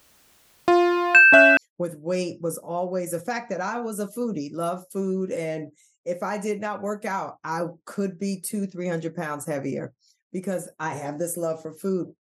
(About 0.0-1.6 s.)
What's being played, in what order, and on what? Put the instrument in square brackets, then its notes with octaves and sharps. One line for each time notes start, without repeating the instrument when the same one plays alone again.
[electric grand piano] F4
[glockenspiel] G6 E7
[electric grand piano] C#4 E5 F#6